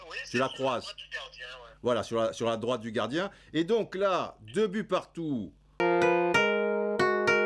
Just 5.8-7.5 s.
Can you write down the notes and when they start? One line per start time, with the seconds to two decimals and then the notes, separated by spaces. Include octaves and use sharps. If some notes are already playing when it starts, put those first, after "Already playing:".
Already playing: F3 A#4
6.02 B4
6.34 G#3 A#4
6.99 G#3 F#4
7.27 A#4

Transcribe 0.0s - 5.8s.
tu la croises. Voilà, sur la, sur la droite du gardien. Et donc là, deux buts partout